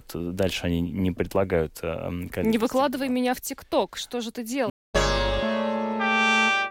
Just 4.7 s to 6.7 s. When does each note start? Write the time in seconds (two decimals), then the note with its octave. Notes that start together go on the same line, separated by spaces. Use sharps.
4.95 G1 A#2 G#3 C#5
5.42 A3
6.01 G4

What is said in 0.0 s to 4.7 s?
э, дальше они не предлагают... Не выкладывай меня в ТикТок, что же ты делаешь?